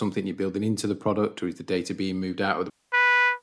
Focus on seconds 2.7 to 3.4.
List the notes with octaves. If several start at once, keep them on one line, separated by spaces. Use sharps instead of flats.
B4